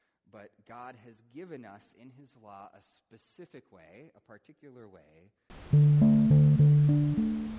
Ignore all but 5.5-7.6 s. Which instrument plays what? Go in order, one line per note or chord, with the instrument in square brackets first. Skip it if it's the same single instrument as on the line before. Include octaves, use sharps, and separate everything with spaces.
[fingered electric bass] D3
A3
D3
D3
D4
A3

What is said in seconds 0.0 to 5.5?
But God has given us in His law a specific way, a particular way,